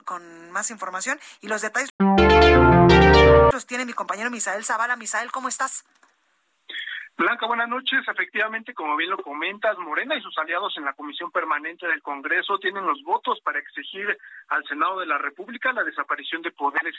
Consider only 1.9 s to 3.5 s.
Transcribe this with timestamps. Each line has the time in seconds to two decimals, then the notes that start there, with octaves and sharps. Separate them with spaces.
2.00 G3
2.17 D2 F4 A4
2.29 F4 A4
2.36 D2
2.41 F4 A4
2.54 C3
2.71 F3
2.89 D2 G4 A#4
3.01 G4 A#4
3.07 D2
3.13 A#4 D5
3.25 C3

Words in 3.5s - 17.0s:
los tiene mi compañero Misael Zavala. Misael, ¿cómo estás? Blanca, buenas noches. Efectivamente, como bien lo comentas, Morena y sus aliados en la Comisión Permanente del Congreso tienen los votos para exigir al Senado de la República la desaparición de poderes